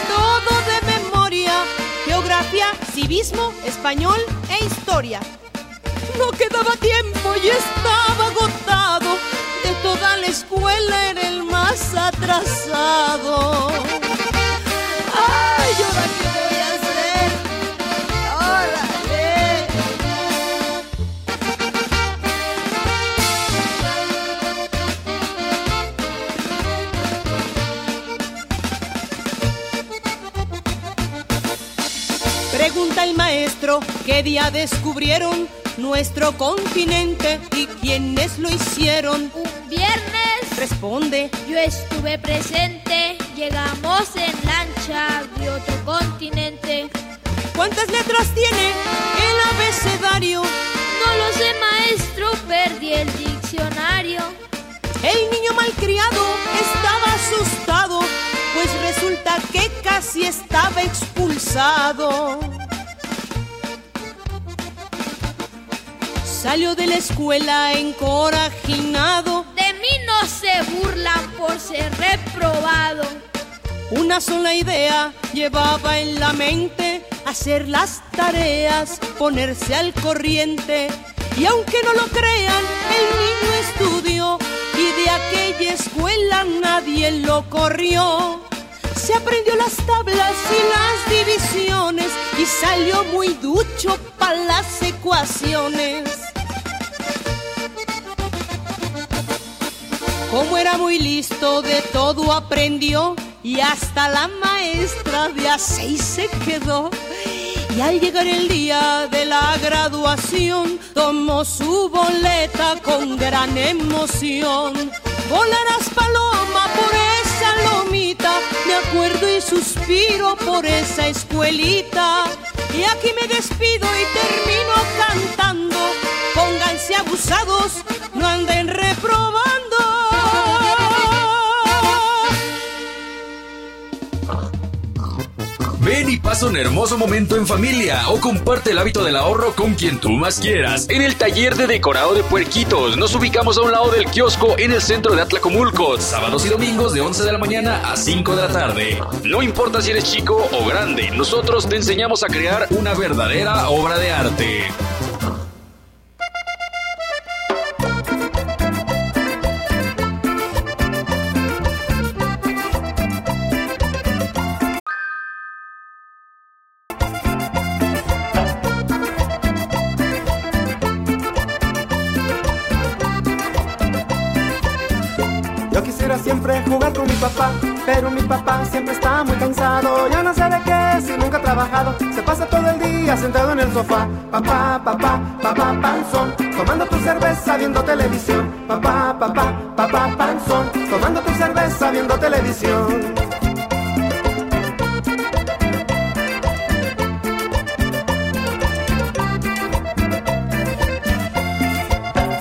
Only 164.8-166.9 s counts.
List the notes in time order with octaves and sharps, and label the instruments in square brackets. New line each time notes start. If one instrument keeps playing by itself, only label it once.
[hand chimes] D#6 G6 A6